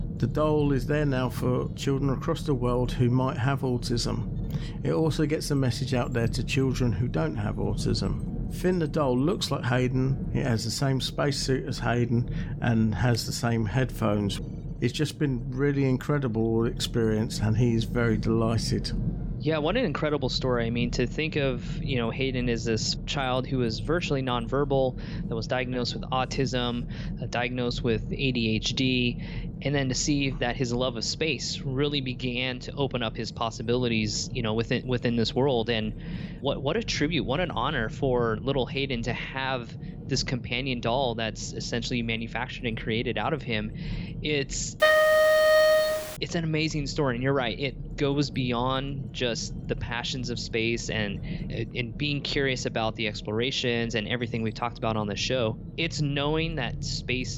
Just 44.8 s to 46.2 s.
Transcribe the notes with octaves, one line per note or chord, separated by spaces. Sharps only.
D#5